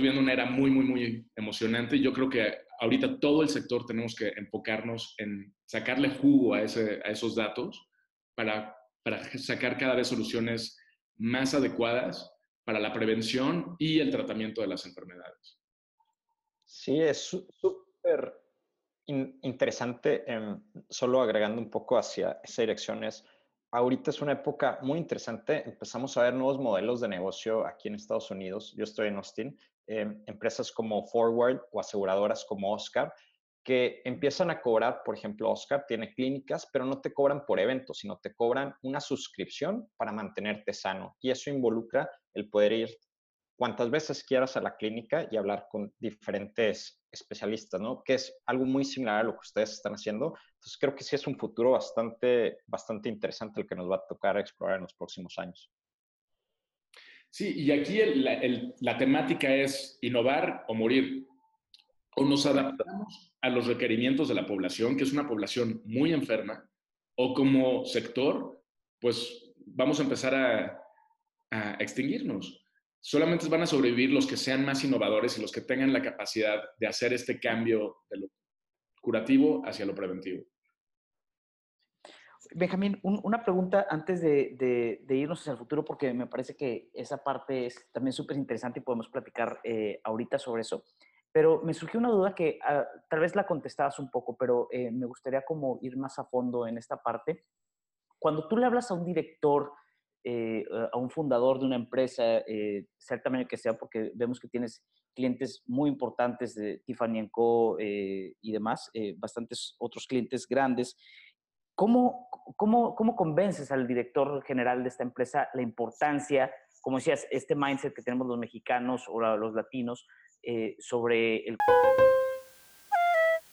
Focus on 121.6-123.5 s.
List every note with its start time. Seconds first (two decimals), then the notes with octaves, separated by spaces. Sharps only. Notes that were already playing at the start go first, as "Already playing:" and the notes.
Already playing: G#5
121.68 B4
121.83 C5
121.98 C5
122.92 G#5
122.95 F5
123.14 E5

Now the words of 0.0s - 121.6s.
viviendo una era muy, muy, muy emocionante. Yo creo que ahorita todo el sector tenemos que enfocarnos en sacarle jugo a, ese, a esos datos para, para sacar cada vez soluciones más adecuadas para la prevención y el tratamiento de las enfermedades. Sí, es súper interesante, em, solo agregando un poco hacia esa dirección, es, ahorita es una época muy interesante, empezamos a ver nuevos modelos de negocio aquí en Estados Unidos, yo estoy en Austin, em, empresas como Forward o aseguradoras como Oscar, que empiezan a cobrar, por ejemplo, Oscar tiene clínicas, pero no te cobran por eventos, sino te cobran una suscripción para mantenerte sano. Y eso involucra el poder ir cuantas veces quieras a la clínica y hablar con diferentes especialistas, ¿no? Que es algo muy similar a lo que ustedes están haciendo. Entonces creo que sí es un futuro bastante, bastante interesante el que nos va a tocar explorar en los próximos años. Sí, y aquí la temática es innovar o morir. O nos adaptamos a los requerimientos de la población, que es una población muy enferma, o como sector, pues vamos a empezar a, extinguirnos. Solamente van a sobrevivir los que sean más innovadores y los que tengan la capacidad de hacer este cambio de lo curativo hacia lo preventivo. Benjamín, una pregunta antes de, irnos hacia el futuro, porque me parece que esa parte es también súper interesante y podemos platicar eh, ahorita sobre eso. Pero me surgió una duda que ah, tal vez la contestabas un poco, pero eh, me gustaría como ir más a fondo en esta parte. Cuando tú le hablas a un director, eh, a un fundador de una empresa, sea el tamaño que sea, porque vemos que tienes clientes muy importantes de Tiffany Co. y demás, bastantes otros clientes grandes. ¿Cómo, cómo, cómo convences al director general de esta empresa la importancia, como decías, este mindset que tenemos los mexicanos o los latinos eh, sobre el